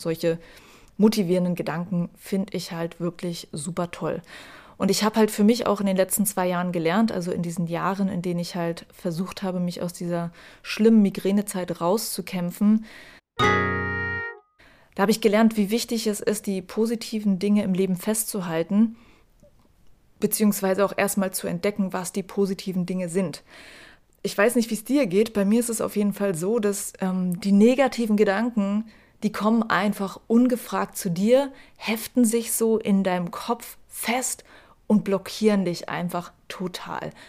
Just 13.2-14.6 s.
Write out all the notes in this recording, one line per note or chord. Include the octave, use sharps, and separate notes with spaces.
F#2 B2 F#4 G#4 A#4 D#6 B6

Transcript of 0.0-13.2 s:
Solche motivierenden Gedanken finde ich halt wirklich super toll. Und ich habe halt für mich auch in den letzten zwei Jahren gelernt, also in diesen Jahren, in denen ich halt versucht habe, mich aus dieser schlimmen Migränezeit rauszukämpfen,